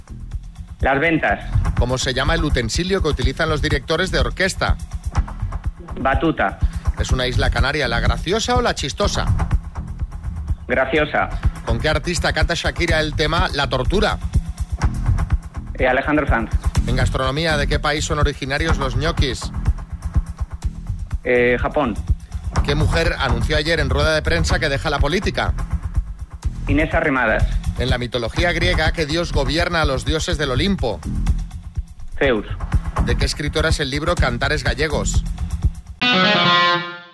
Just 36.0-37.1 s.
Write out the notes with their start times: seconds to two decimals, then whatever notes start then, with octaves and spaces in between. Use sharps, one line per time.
36.03 B3
36.13 F#3
36.24 G#3
36.35 F3
36.45 F3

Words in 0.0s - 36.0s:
Las ventas. ¿Cómo se llama el utensilio que utilizan los directores de orquesta? Batuta. ¿Es una isla canaria la graciosa o la chistosa? Graciosa. ¿Con qué artista canta Shakira el tema La Tortura? Eh, Alejandro Sanz. En gastronomía, ¿de qué país son originarios los ñoquis? Eh, Japón. ¿Qué mujer anunció ayer en rueda de prensa que deja la política? Inés Arrimadas. En la mitología griega, ¿qué dios gobierna a los dioses del Olimpo? Zeus. ¿De qué escritora es el libro Cantares Gallegos?